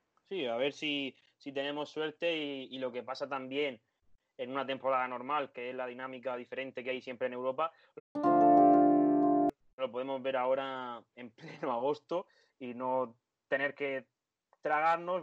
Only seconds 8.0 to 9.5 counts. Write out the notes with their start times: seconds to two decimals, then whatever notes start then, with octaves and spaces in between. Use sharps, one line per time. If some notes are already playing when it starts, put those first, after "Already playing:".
8.15 D4
8.23 D3 F3 A3 F4
8.41 A4
8.57 G4
8.73 F4
9.23 F4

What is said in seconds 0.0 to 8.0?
Sí, a ver si, si tenemos suerte y, y, lo que pasa también en una temporada normal, que es la dinámica diferente que hay siempre en Europa,